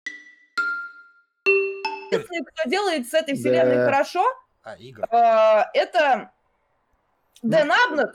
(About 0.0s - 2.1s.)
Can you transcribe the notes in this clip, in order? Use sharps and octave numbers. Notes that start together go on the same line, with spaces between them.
B6
F6
G4
A5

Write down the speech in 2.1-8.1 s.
Единственный, кто делает с этой вселенной Да. хорошо, А, игр. э, это Дэн Абнет.